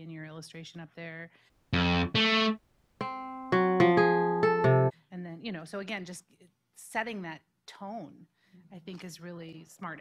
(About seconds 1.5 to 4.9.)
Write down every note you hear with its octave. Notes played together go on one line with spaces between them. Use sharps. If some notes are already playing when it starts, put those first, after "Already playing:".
F2
A3
C4
F#3
F3
G#4
A4
C3